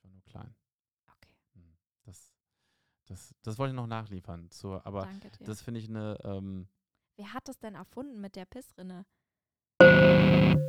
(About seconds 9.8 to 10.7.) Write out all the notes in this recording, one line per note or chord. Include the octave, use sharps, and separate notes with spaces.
D#2 F#3 C5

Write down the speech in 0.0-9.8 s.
war nur klein. Okay, Hm. Das, das, das wollte ich noch nachliefern. Zur, aber danke dir. das finde ich eine. Ähm, Wer hat das denn erfunden mit der Pissrinne?